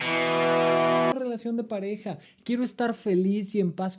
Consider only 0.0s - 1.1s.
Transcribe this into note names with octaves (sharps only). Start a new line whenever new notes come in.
B2 E3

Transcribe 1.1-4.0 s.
relación de pareja, quiero estar feliz y en paz